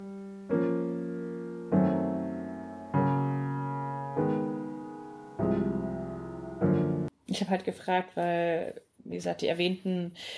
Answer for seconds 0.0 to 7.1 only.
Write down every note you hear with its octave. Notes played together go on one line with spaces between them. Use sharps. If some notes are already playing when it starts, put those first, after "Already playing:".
Already playing: G3
F3 A#3 C#4
F#2 D#3 F#3 A3 C4
C#3 F#3 A#3
D#3 G#3 B3
C2 C3 F3 G#3
F#2 D3 F3 A#3